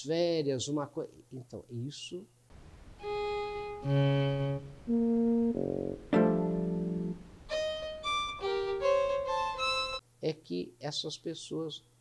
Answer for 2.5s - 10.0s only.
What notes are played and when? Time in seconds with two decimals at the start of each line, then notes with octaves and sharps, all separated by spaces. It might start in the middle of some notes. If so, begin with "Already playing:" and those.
3.01 G#4
3.85 C#3
4.88 A#3
5.54 F#1
6.13 F3 G3 A3 D4
7.49 D#5
8.04 D6
8.41 G4 A#4
8.80 C5 C#5
9.25 C5 A5
9.55 C5 E6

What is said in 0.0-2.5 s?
férias, uma coisa. Então, isso